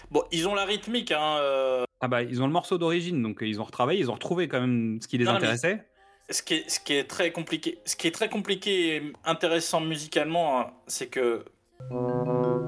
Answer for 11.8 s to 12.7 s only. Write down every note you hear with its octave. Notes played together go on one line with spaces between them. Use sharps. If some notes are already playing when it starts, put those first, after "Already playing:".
Already playing: C3
B2 C4
D#3
B2 C4
F4